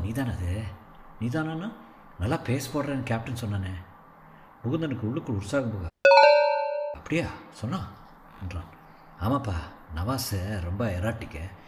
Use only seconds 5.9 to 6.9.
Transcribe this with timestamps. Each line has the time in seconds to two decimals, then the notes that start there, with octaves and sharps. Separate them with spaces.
6.05 C#5
6.11 A#5
6.17 A5
6.23 D5